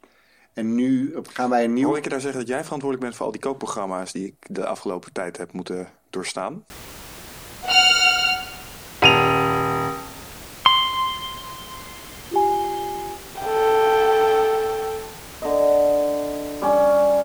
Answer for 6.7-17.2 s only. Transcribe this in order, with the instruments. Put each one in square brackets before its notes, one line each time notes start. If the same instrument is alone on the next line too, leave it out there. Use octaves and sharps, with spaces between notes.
[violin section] F#5 F6
[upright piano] D#1 D#7 F7
[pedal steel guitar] C6
[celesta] F4 G4 G#5
[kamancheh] A4 G5
[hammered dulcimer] D3 D#5
G3 C#4